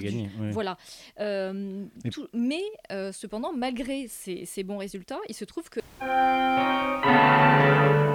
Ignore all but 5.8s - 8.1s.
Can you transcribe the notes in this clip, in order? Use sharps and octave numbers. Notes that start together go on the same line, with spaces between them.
C4 F4 G5
C#4 D#4
D2 C#3 E3 A3 B3 G5 A5 B5
G3 A4 B4